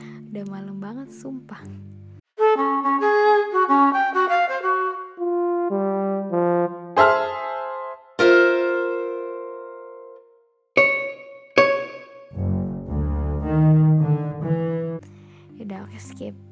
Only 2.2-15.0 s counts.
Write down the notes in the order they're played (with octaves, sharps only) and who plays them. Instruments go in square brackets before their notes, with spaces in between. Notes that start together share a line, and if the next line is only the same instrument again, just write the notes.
[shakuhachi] A4
C#4
C#4
G#4
F#4
C#4
G5
F#4
F5
C5
F#4
[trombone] F4
G3
F3
[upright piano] G#4 C5 E5 A5 F6
[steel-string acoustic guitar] F4 A#4 C5 E5
[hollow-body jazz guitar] C#5
C#5
[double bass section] F#1
D2
D#3
D3
E3